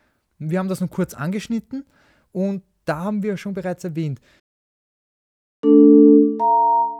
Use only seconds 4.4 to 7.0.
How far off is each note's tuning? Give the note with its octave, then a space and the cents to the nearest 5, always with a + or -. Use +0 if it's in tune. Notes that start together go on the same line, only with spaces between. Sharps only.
A3 +0 D4 -15 A4 +15
F5 -30 A#5 +0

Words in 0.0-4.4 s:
wir haben das nur kurz angeschnitten und da haben wir schon bereits erwähnt,